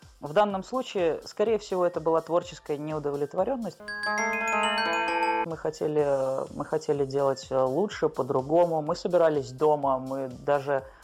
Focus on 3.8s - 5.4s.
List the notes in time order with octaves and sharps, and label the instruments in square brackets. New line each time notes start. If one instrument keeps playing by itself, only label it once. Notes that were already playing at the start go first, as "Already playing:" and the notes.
Already playing: [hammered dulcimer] G#3
[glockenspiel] G#6
[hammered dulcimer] G#3 [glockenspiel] G#6
[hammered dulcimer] A3 [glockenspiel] C7
[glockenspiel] D#7
[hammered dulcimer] A3
[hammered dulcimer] G#3 [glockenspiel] D#7
[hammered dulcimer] A3 [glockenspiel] F#7
[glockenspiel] G6
[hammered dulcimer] E3
[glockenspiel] D#7
[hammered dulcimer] E3 [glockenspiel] A5
[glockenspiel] A5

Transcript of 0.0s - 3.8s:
в данном случае, скорее всего, это была творческая неудовлетворенность.